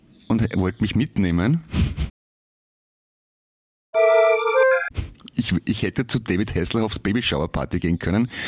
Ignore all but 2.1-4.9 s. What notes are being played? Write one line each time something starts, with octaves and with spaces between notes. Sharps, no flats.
A4 A#4 E5 D6
C5
F5 G5 G#5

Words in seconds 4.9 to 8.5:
Ich, ich hätte zu David Hasselhoffs Babyshower Party gehen können